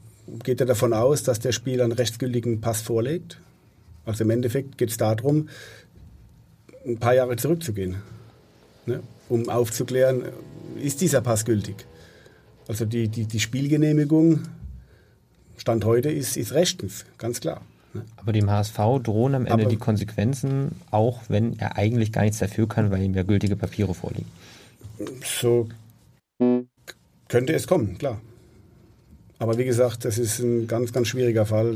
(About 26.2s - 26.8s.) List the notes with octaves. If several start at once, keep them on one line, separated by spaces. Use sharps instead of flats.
B2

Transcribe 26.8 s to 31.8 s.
könnte es kommen, klar. Aber wie gesagt, das ist ein ganz, ganz schwieriger Fall.